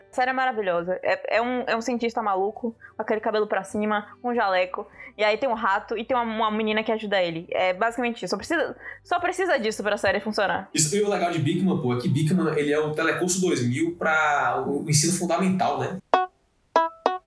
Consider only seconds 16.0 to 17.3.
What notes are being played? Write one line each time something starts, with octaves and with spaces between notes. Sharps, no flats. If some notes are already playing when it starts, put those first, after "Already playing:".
F#4
E4
F#4